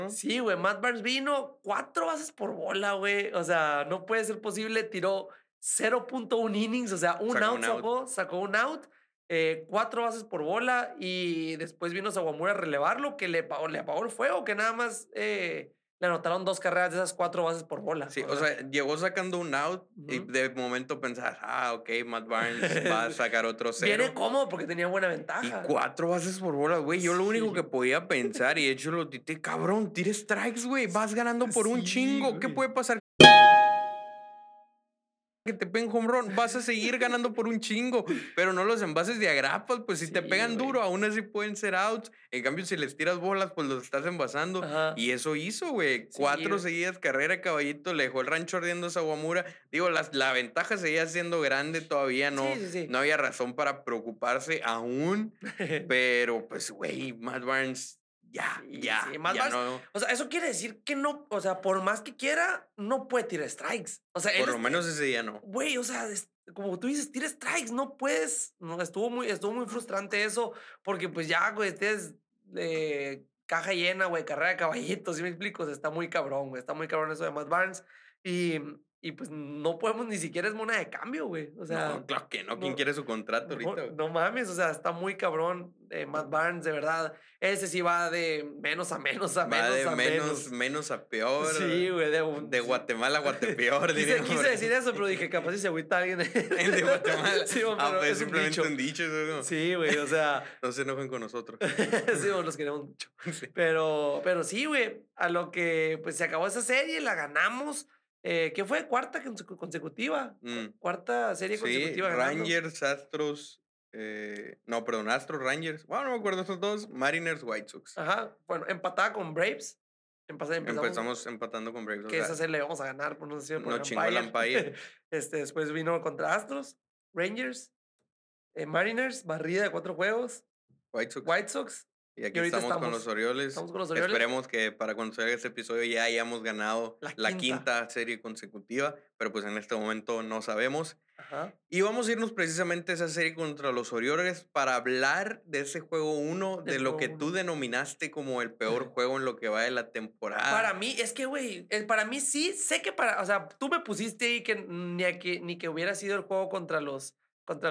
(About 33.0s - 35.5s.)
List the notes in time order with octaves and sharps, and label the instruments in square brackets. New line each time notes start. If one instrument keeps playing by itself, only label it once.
[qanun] D#5 G#5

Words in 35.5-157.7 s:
Que te peguen home run. Vas a seguir ganando por un chingo. Pero no los envases de agrapas, pues si te pegan güey. duro, aún así pueden ser outs. En cambio, si les tiras bolas, pues los estás envasando. Ajá. Y eso hizo, güey. Cuatro seguidas, carrera, caballito, le dejó el rancho ardiendo a Sawamura. Digo, las- la, ventaja seguía siendo grande todavía, no, Sí, sí, sí. no había razón para preocuparse aún. Pero, pues, güey, Matt Barnes, ya, ya. sí, Matt ya Barnes- no- O sea, eso quiere decir que no, o sea, por más que quiera, no puede tirar strikes. O sea, por lo es- menos ese día no. Güey, o sea, es- como tú dices, tira strikes, no puedes. No, estuvo muy, estuvo muy frustrante eso, porque pues ya, güey, estés eh, caja llena, güey, carrera de caballitos, ¿sí me explico? O sea, está muy cabrón, güey, está muy cabrón eso de Matt Barnes. Y, y pues no podemos ni siquiera es moneda de cambio, güey. O sea, no, claro que no. ¿Quién no- quiere su contrato no, ahorita? güey? no mames, o sea, está muy cabrón eh, Matt Barnes, de verdad. Ese sí va de menos a menos a Va menos de a menos, menos. menos a peor. Sí, güey, de, un- De Guatemala a Guatepeor, Quise, quise decir eso, pero dije, capaz si se agüita alguien. El de Guatemala. Sí, güey, ah, pero pues es un simplemente dicho. un dicho. eso no- Sí, güey, o sea, No se enojen con nosotros. sí, güey, los queremos mucho. Sí. Pero, pero sí, güey, a lo que pues se acabó esa serie, la ganamos. Eh, ¿Qué fue? Cuarta consecu- consecutiva. Cu- Mm. Cuarta serie Sí, consecutiva. ganando. Rangers, Astros. eh, no, perdón, Astros, Rangers. Bueno, no me acuerdo esos dos. Mariners, White Sox. Ajá, bueno, empatada con Braves. Empezamos, empatando con Braves. que esa serie le vamos a ganar, por no sé, por no chingó el umpire. este, después vino contra Astros, Rangers, eh, Mariners, barrida de cuatro juegos, White Sox. White Sox. Y aquí y estamos, con los Orioles. Estamos con los Orioles. Esperemos que para cuando salga este episodio ya hayamos ganado La la, quinta. serie consecutiva, pero pues en este momento no sabemos. Ajá. Y vamos a irnos precisamente a esa serie contra los Orioles para hablar de ese juego 1, de lo que uno. tú denominaste como el peor juego en lo que va de la temporada. Para mí, es que, güey, eh, para mí sí, sé que para, o sea, tú me pusiste ahí que ni, que ni que hubiera sido el juego contra los, contra